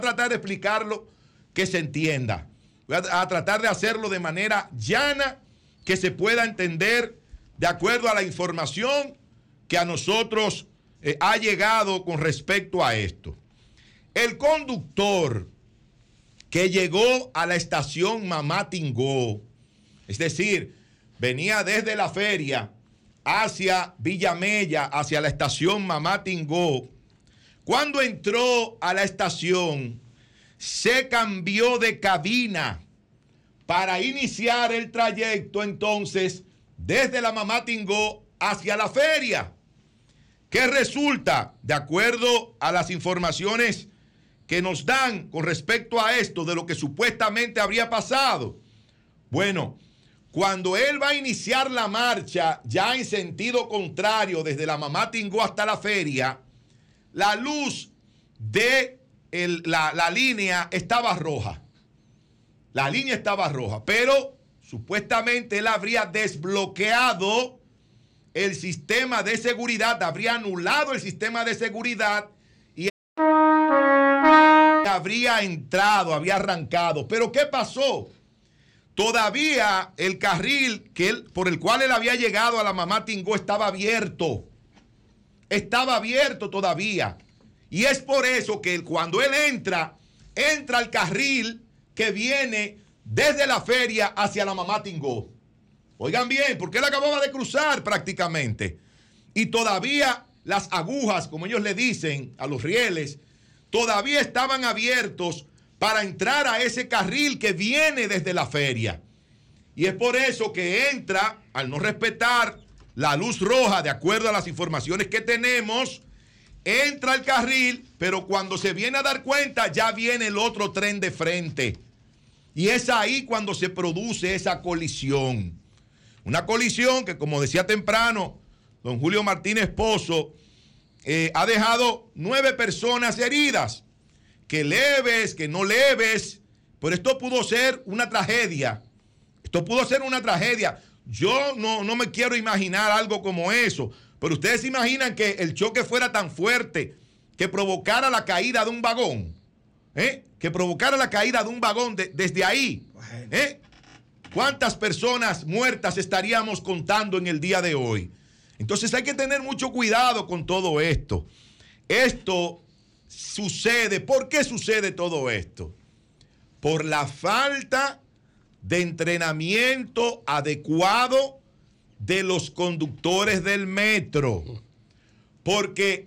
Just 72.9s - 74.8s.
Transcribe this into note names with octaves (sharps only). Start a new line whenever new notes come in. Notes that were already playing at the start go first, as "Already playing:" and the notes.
D#4
C#4
D#4